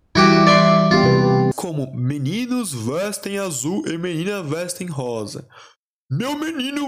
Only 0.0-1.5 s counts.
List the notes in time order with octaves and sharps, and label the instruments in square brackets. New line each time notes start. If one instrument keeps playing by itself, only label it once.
[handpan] E3 G3 [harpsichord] E4 F#4 G4
[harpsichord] D5 E5 C6
[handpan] B3 G4 [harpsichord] F4
[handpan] C3 B4